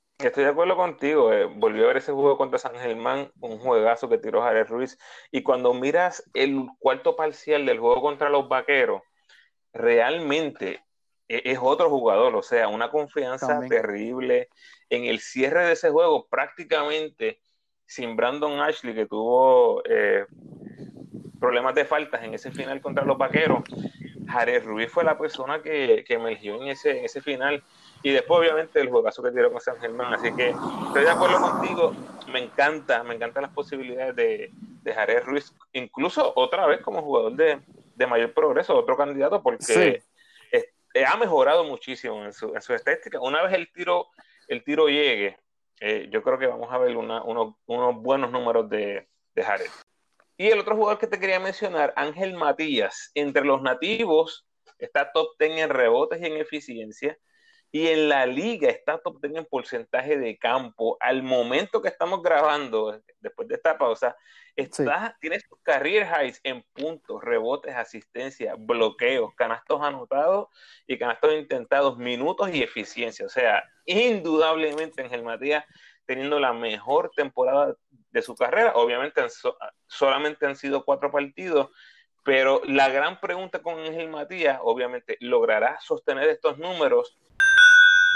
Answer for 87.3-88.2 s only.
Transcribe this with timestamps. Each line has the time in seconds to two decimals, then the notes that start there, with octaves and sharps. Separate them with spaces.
87.40 G6
87.58 F#6